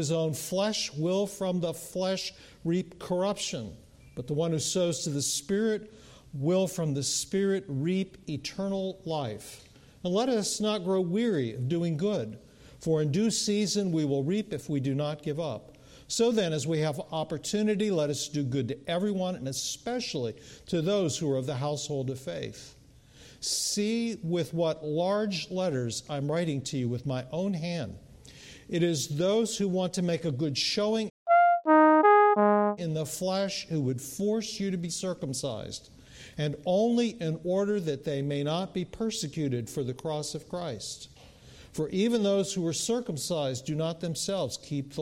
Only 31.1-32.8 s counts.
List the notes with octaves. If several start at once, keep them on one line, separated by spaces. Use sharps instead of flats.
F5
D#4
G#4
G#3